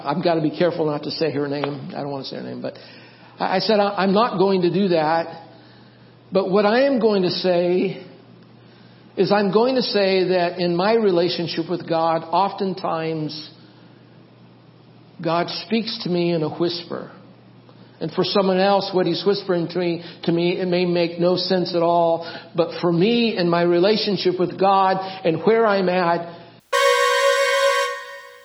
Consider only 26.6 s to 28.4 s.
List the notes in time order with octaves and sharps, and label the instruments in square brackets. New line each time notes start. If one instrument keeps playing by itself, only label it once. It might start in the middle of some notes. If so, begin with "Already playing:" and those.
[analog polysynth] B4 C#5 C6 C#6 G6 A#6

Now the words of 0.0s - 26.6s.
I've got to be careful not to say her name. I don't want to say her name, but I said, I'm not going to do that. But what I am going to say is I'm going to say that in my relationship with God, oftentimes God speaks to me in a whisper. And for someone else, what he's whispering to me, to me, it may make no sense at all. But for me and my relationship with God and where I'm at,